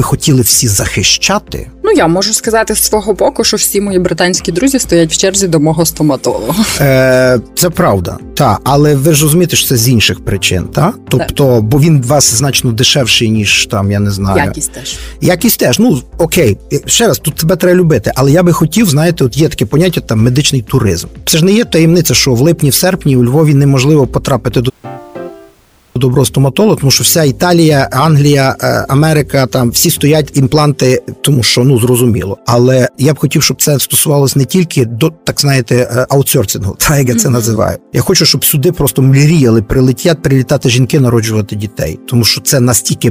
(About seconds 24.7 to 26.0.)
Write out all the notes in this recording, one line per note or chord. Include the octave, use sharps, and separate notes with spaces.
C3 D4 F4
F3 C4 E4 F4 G4